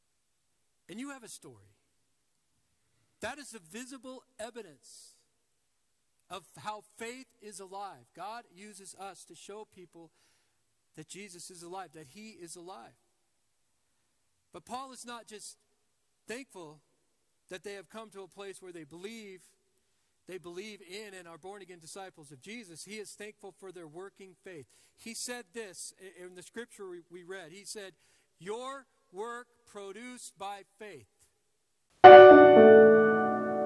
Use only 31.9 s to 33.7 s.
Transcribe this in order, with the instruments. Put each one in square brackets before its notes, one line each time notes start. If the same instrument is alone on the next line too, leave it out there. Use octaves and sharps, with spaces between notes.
[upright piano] F#4 [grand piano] D5 F#5
[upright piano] D4
A3